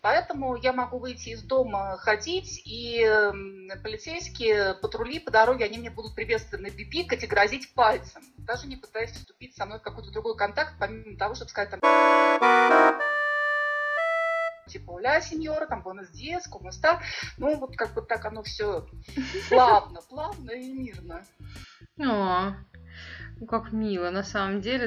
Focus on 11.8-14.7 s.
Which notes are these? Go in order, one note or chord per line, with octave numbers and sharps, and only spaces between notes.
D4 E4 B4 C#5 C#6
B3 F#4 A#4 B4 D6
C4 D#4 E4 F#4 A#4
D5
E5